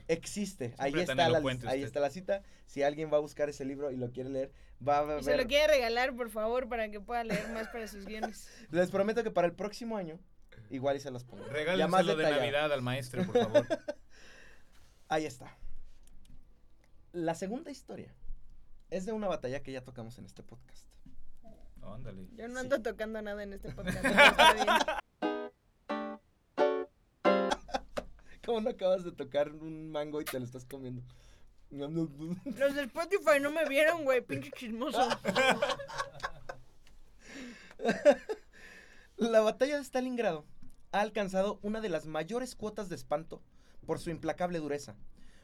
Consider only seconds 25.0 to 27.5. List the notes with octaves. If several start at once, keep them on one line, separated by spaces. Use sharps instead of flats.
B3 D#4 G#4
A3 D4 G4
C#4 F#4 A4 D5
G3 C4 F4 G#4 C5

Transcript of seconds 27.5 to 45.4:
¿Cómo no acabas de tocar un mango y te lo estás comiendo? Los de Spotify no me vieron, güey, pinche chismoso. La batalla de Stalingrado ha alcanzado una de las mayores cuotas de espanto por su implacable dureza,